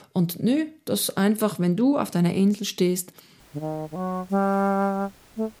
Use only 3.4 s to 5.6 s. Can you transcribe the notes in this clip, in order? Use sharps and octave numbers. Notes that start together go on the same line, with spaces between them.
D3
D#3
D#3
F#3
G3
A3